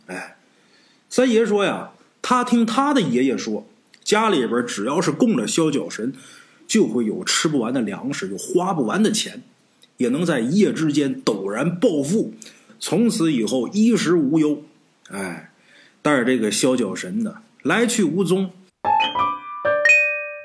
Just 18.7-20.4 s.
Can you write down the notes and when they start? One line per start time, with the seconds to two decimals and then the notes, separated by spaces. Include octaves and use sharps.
18.85 G#5 A5
19.00 D#7 F#7 G7
19.15 B5 D6
19.65 D5 G6
19.85 A#6 D#7